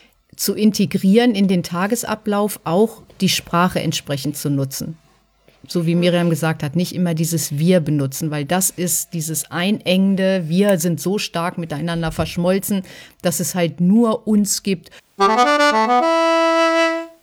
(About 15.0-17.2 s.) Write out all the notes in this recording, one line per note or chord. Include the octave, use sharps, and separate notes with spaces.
G3
A3
B3
D4
D4
A3
B3
E4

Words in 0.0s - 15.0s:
zu integrieren in den Tagesablauf, auch die Sprache entsprechend zu nutzen. So wie Miriam gesagt hat, nicht immer dieses Wir benutzen, weil das ist dieses Einengende. Wir sind so stark miteinander verschmolzen, dass es halt nur uns gibt.